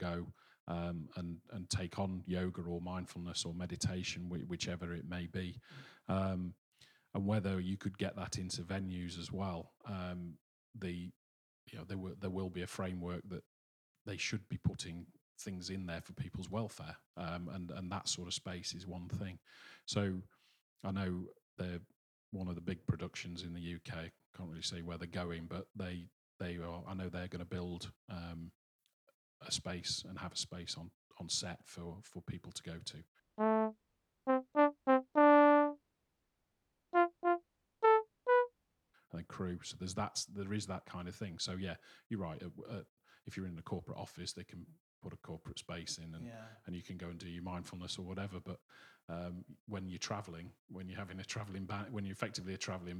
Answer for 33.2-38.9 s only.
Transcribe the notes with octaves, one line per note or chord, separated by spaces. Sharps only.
A3
C4
D4
C4
D4
F4
F4
A4
B4